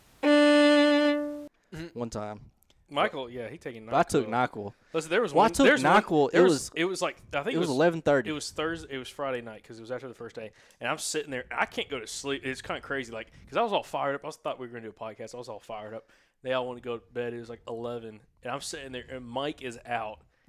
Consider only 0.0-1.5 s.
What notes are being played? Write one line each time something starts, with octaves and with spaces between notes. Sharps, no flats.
D4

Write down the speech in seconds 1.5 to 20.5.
mm-hmm. one time. Michael, yeah, he taking. But I took NyQuil. NyQuil. Listen, there was Well, I took there's one- It was, was- It was like I think It was 11:30. It was Thursday. It was Friday night because it was after the first day, and I'm sitting there. I can't go to sleep. It's kind of crazy, like because I was all fired up. I thought we were going to do a podcast. I was all fired up. They all want to go to bed. It was like 11, and I'm sitting there, and Mike is out.